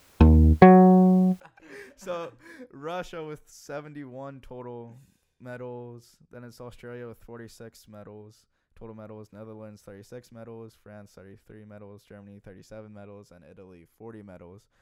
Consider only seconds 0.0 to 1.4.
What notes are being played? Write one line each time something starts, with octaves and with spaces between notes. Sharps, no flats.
D#2
F#3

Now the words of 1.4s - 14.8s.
So Russia with 71 total medals. Then it's Australia with 46 medals. Total medals. Netherlands 36 medals. France 33 medals. Germany 37 medals. And Italy 40 medals.